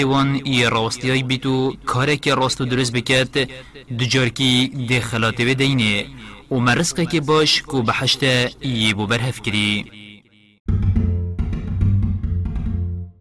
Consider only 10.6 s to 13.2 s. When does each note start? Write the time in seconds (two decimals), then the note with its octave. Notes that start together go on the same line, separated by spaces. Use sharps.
10.68 G2
10.82 F#2
10.96 F2
11.39 E2
11.53 F2
11.67 F#2
11.81 G2
12.02 F#2
12.23 F2
12.45 F2
12.55 E2
12.66 F2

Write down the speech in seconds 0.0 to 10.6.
وان ای راستی های بیتو کاره که راست و درست بکت دجار کی دخلاته بدینه و مرزقه که باش کو بحشت ای بو برهف کری.